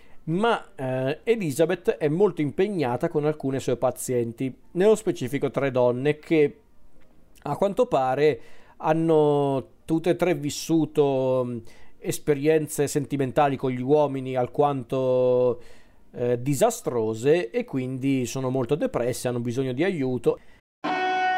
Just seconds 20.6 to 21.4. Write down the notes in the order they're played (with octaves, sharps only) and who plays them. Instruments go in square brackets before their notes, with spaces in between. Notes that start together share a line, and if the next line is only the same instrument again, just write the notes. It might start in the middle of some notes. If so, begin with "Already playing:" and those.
[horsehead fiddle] F#4